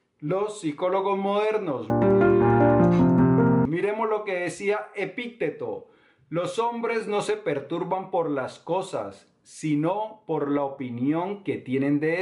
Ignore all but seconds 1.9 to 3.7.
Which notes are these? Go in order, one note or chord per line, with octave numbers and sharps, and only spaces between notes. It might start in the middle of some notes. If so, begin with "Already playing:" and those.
Already playing: A#2 G3 D4
G3
F4
A#2
D4
F3
C3
C3
A#3